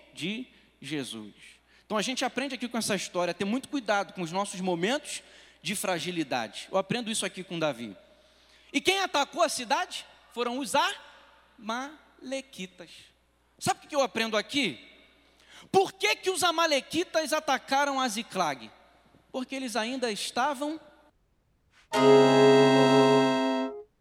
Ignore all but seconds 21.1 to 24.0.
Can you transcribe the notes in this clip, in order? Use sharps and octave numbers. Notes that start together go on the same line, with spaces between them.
C#3 G#3 C4 F4 G#4 C5 E5 A#5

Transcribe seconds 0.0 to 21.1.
de Jesus. Então a gente aprende aqui com essa história a ter muito cuidado com os nossos momentos de fragilidade. Eu aprendo isso aqui com Davi. E quem atacou a cidade foram os amalequitas. Sabe o que eu aprendo aqui? Por que, que os amalequitas atacaram a Ziclag? Porque eles ainda estavam